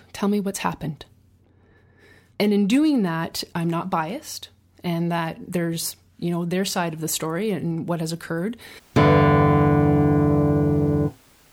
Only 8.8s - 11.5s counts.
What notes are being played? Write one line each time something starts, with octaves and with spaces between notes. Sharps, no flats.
E2 G2 D3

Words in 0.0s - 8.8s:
Tell me what's happened. And in doing that, I'm not biased and that there's, you know, their side of the story and what has occurred